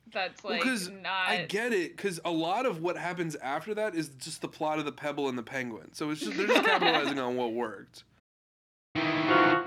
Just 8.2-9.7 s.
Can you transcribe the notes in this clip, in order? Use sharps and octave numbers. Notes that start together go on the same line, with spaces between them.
D#3 E3
F3 F#4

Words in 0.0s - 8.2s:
That's like Because not I get it, because a lot of what happens after that is just the plot of the Pebble and the Penguin. So it's just they're just capitalizing on what worked.